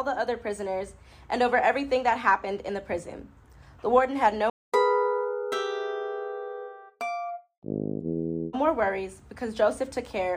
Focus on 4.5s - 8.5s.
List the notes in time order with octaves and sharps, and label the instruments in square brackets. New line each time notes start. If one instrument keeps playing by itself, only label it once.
[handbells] G#4 A#4 B4 [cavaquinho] B5
[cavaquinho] G4 E5
[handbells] F5 [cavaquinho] D6
[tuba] G#1
E2